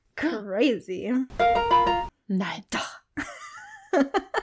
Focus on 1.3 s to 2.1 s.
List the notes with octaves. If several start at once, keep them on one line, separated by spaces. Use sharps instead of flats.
A#4 F5
A#4 A#5
F4 B5
F4 A#5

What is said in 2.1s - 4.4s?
Nein. Doch.